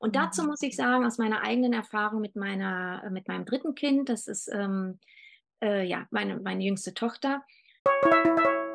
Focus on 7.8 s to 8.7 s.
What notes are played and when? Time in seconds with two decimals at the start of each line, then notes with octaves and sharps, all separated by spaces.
7.86 C#5
8.03 E4 C#5
8.12 E5
8.25 E4
8.37 E5
8.45 C#5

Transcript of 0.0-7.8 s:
Und dazu mhm. muss ich sagen, aus meiner eigenen Erfahrung mit meiner, mit meinem dritten Kind, das ist ähm, äh, ja meine, meine jüngste Tochter,